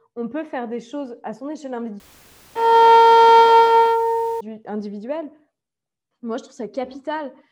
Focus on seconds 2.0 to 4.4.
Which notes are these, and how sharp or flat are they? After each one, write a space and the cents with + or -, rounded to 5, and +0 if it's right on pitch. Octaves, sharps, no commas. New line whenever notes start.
A#4 -30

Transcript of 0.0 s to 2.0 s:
on peut faire des choses à son échelle